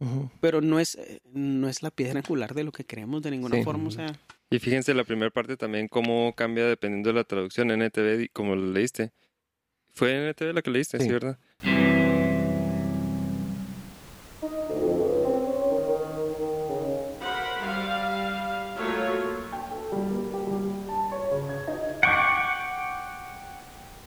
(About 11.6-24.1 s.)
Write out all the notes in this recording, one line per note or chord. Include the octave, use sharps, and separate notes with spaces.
C2 F#2 C3 E3
D#4
D2
F2
C#2
C4
C#4
D#3
D#3
D#3
C#3
A#4 C5 F#5 B5
G3 F5
F#3 A3 A#3 F4 C#5
G5
A4
G3
A#3
G4
G3
A5
C#5
C#3
G#6
D#4
F#5 G5 C#6 D6